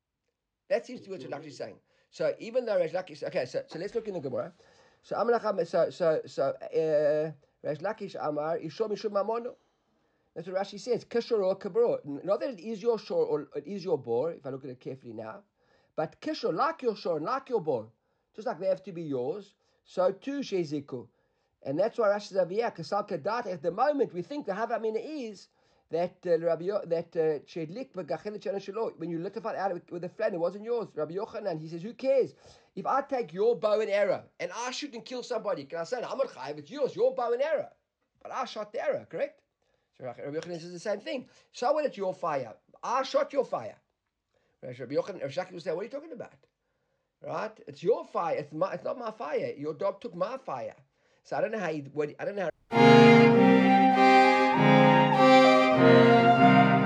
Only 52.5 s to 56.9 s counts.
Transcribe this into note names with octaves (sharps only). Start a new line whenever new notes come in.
C3 D#3 A#3 F4 G#4 A#4
G3 C4 G4
G5
C4 G4 C5 D#5 G5
G#5
D3 F3 G#3 C4 A#5
A#5
C4 G4 C5 G5
D#5
C3 F3 A#3
F5
C3 D#3 G3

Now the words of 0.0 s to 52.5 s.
That seems to be what Rashi is saying. So even though Resh Lakish, okay, so, so let's look in the Gemara. So Amalacham, so so so uh, Lakish Amar Ishom Mishum Mamono. That's what Rashi says. Kishor or kabro. Not that it is your shore or it is your bore. If I look at it carefully now, but kishor like your shore, and like your bore, just like they have to be yours. So too sheziku. And that's why Rashi says, yeah, kasal kadat. At the moment, we think the havamina is that uh, Rabbi Yo- that uh, shedlik uh, when you lit it out with the flame, it wasn't yours. Rabbi Yochanan, he says, who cares? If I take your bow and arrow and I shoot and kill somebody, can I say, I'm not chayiv, it's yours, your bow and arrow. But I shot the arrow, correct? So Rabbi Yochanan says the same thing. So what? It's your fire. I shot your fire. Rabbi Yochanan, Rabbi Shaki will say, what are you talking about? Right? It's your fire. It's my. It's not my fire. Your dog took my fire. So I don't know how. You, what, I don't know how.